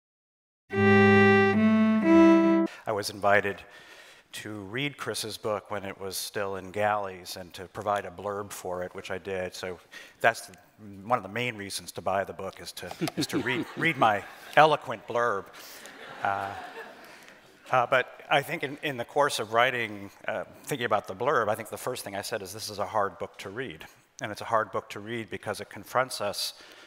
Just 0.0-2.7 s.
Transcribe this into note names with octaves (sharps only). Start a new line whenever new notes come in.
G#2 G4
A3
G3 E4